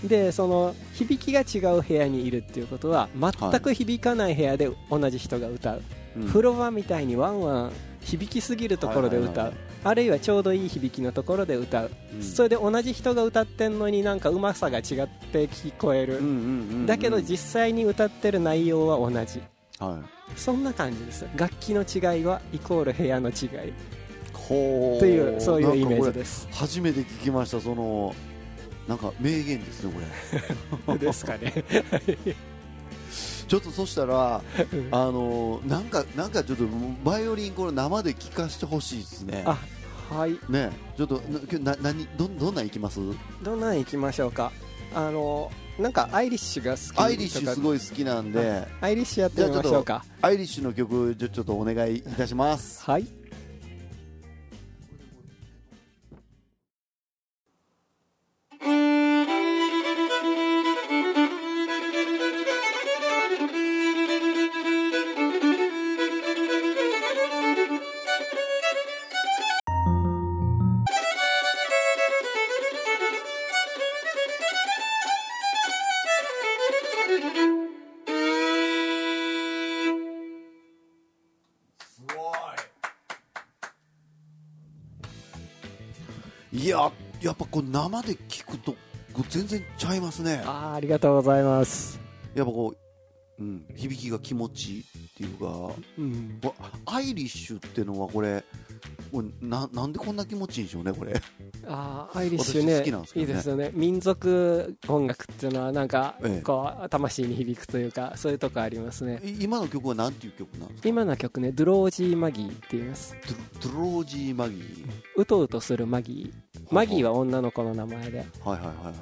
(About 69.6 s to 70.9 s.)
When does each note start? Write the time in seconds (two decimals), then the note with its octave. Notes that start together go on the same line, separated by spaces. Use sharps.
69.67 F2 A#5
69.86 F3
70.05 F3
70.23 F2
70.42 A#2
70.60 F#3